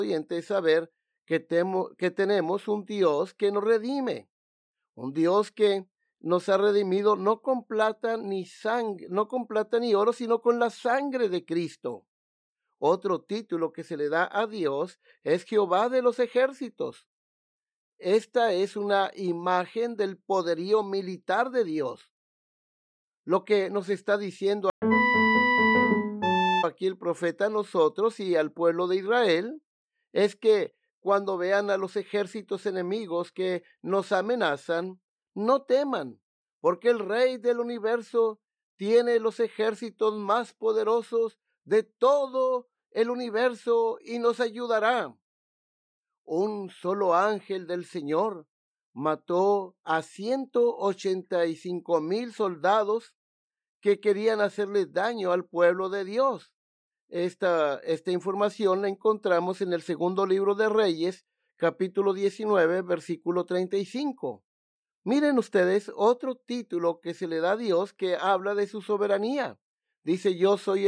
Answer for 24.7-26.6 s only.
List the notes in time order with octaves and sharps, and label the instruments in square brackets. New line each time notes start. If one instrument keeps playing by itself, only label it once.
[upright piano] A3
[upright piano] B3 [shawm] B5
[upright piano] A3
B3
A3
B3
A3
G#3
[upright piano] F#3 [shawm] A5